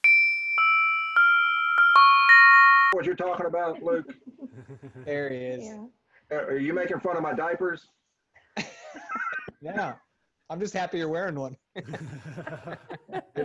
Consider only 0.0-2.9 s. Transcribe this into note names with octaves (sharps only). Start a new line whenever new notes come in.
D7
E6
F6
F6
C#6
A#6
A#6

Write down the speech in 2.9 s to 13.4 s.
what you're talking about, Luke? There he is. Yeah. Uh, Are you making fun of my diapers? Yeah. I'm just happy you're wearing one. You